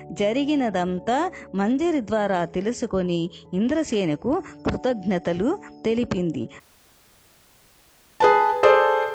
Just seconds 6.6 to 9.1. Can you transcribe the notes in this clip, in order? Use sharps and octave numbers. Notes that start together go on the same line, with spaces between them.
G#4 B4 A5
G#4 A4 C5 D5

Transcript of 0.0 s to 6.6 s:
జరిగినదంతా మంజరి ద్వారా తెలుసుకొని ఇంద్రసేనకు కృతజ్ఞతలు తెలిపింది.